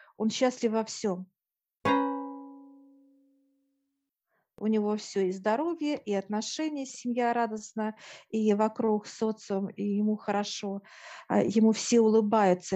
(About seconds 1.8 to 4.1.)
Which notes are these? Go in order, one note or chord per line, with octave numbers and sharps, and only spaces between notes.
C#4 B4 C5 A#5